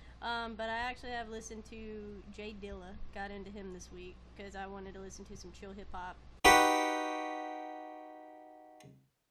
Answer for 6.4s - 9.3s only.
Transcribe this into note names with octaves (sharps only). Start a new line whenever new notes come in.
D#4 F#4 G4 B4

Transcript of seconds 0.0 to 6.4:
Um, but I actually have listened to J Dilla. Got into him this week because I wanted to listen to some chill hip hop.